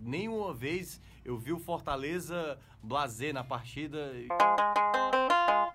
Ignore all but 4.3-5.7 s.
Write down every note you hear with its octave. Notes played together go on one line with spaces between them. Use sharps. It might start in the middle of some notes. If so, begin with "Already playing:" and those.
Already playing: F3
G#3
G#3
G#3
C4
C4
F4
G#3